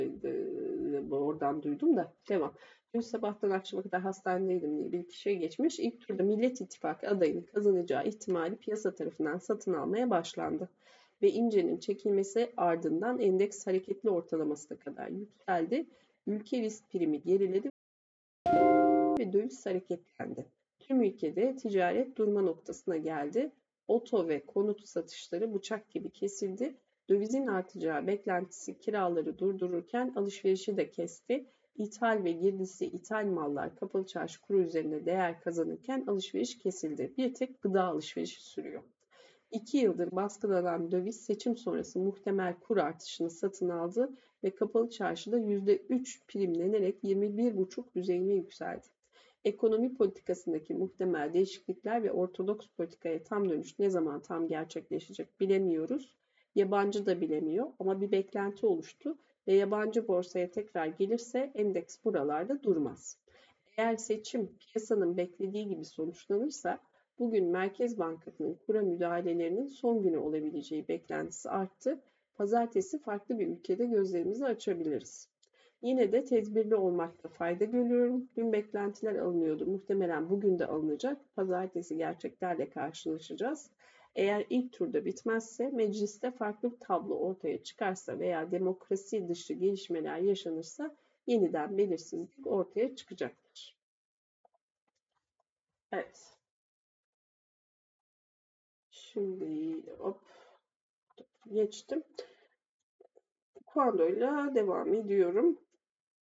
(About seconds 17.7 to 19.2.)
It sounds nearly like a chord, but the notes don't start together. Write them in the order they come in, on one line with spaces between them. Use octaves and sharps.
F5 F#4 D#4 C5 G4